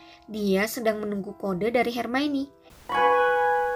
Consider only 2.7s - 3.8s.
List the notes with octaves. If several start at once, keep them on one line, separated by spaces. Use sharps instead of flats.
B4 G#5 B5 C#6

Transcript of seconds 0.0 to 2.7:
Dia sedang menunggu kode dari Hermione